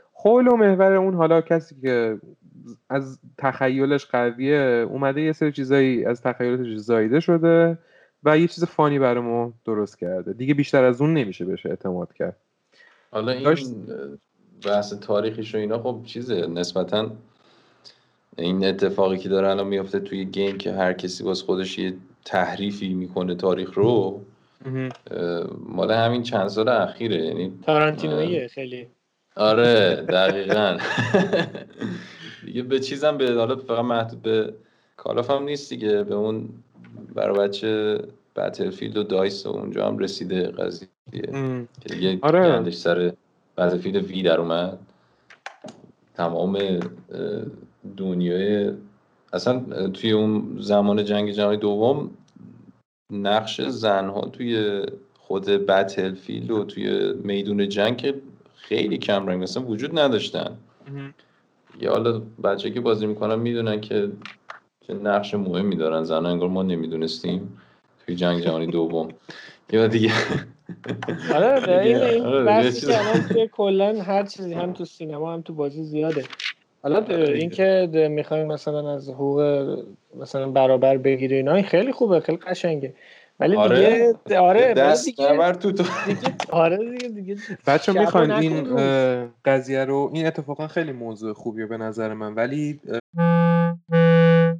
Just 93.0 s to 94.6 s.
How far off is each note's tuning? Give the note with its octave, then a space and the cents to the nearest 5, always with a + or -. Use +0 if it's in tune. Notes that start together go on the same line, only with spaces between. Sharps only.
E3 +45
E3 +15